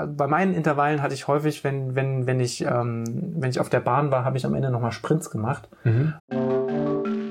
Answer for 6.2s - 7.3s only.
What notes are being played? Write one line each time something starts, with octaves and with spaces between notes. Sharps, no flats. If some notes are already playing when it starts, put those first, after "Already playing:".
C3 A#3
G4
D3 A#3
G4
A3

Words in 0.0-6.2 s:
bei meinen Intervallen hatte ich häufig, wenn, wenn, wenn ich, ähm, wenn ich auf der Bahn war, habe ich am Ende nochmal Sprints gemacht, mhm.